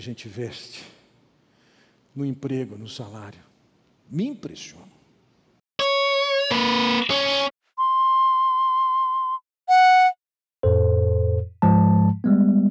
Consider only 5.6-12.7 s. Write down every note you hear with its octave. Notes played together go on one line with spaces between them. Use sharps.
C#5
A#3 B4
C#4
C6
F#5
F2 A2 A4 C5
G#2 F3 G#3 A5
G3 G#3 B3